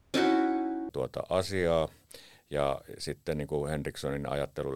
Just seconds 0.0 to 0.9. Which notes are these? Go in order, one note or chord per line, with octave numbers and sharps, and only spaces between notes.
C#4 D#4 E4 F#4